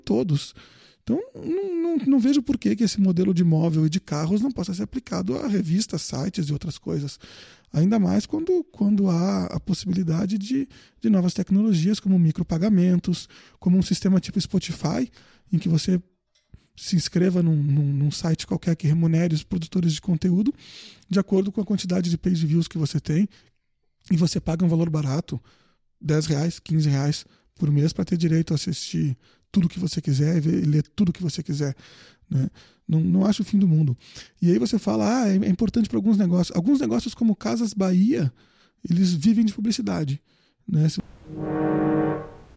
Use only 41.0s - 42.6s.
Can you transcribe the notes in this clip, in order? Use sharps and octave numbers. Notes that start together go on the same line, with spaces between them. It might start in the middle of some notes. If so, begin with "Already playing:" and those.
G#2 D3 D#3 F#3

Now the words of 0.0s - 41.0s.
todos. Então, não, não, não, vejo por que, que esse modelo de móvel e de carros não possa ser aplicado a revistas, sites e outras coisas. Ainda mais quando, quando há a possibilidade de, de novas tecnologias, como micropagamentos, como um sistema tipo Spotify, em que você se inscreva num, num, num, site qualquer que remunere os produtores de conteúdo de acordo com a quantidade de page views que você tem e você paga um valor barato, 10 reais, 15 reais por mês para ter direito a assistir tudo que você quiser e ler tudo que você quiser. Né? Não, não acho o fim do mundo. E aí você fala, ah, é, é importante para alguns negócios. Alguns negócios como Casas Bahia, eles vivem de publicidade. Né? Se